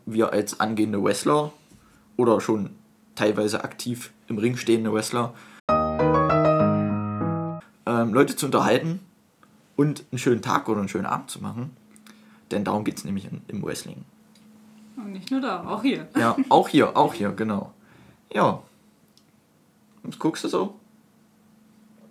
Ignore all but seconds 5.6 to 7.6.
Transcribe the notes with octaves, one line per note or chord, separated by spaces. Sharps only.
D#2 D#5 D#6
D#3 B4 B5
C#5 C#6
D#3 E5 E6
D#5 D#6
G#2 D#5 D#6
G#2
E3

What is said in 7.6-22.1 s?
ähm, Leute zu unterhalten und einen schönen Tag oder einen schönen Abend zu machen. Denn darum geht es nämlich im Wrestling. Und nicht nur da, auch hier. Ja, auch hier, auch hier, genau. Ja. Was guckst du so?